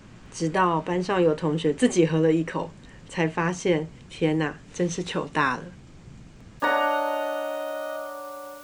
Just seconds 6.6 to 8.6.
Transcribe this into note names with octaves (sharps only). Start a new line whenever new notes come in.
D4 C#5 D#5 F#5 A#5